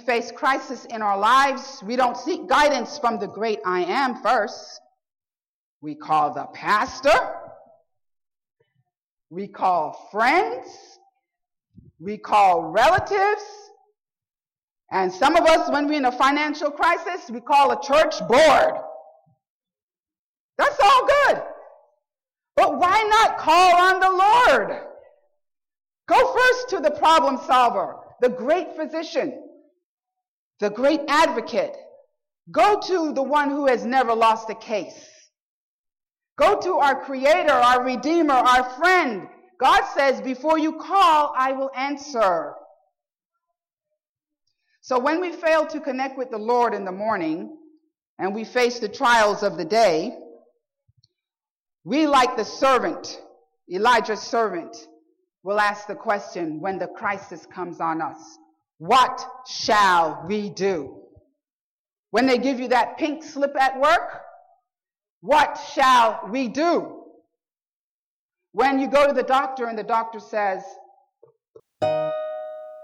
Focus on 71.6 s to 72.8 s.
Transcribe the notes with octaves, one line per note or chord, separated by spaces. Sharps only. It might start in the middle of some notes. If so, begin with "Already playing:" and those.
D#3 D#5 F#5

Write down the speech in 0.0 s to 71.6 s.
face crisis in our lives, we don't seek guidance from the great I am first. We call the pastor. We call friends. We call relatives. And some of us, when we're in a financial crisis, we call a church board. That's all good. But why not call on the Lord? First to the problem solver, the great physician, the great advocate. Go to the one who has never lost a case. Go to our creator, our redeemer, our friend. God says, before you call, I will answer. So when we fail to connect with the Lord in the morning and we face the trials of the day, we like the servant, Elijah's servant, will ask the question when the crisis comes on us. What shall we do? When they give you that pink slip at work, what shall we do? When you go to the doctor and the doctor says,